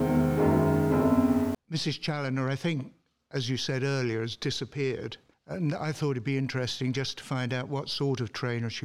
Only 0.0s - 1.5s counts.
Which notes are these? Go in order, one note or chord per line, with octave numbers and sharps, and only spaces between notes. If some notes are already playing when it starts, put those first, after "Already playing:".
Already playing: E2 C3 D#3 G#3 C4
F#1 F#2 D#3 G#3
G1 F2 C#3